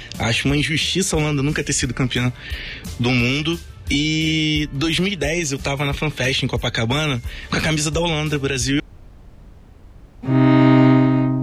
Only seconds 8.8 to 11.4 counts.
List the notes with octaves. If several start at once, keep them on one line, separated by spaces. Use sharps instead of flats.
C3 D#4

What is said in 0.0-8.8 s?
Acho uma injustiça a Holanda nunca ter sido campeã do mundo. E 2010 eu tava na FanFest em Copacabana com a camisa da Holanda, Brasil e